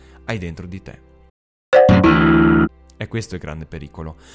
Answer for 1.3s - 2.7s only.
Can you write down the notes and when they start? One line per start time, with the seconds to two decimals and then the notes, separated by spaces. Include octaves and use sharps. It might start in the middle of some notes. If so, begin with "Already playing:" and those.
1.73 C5 D5 F#5
1.89 F#2 A2 C3
2.04 D2 E3 E4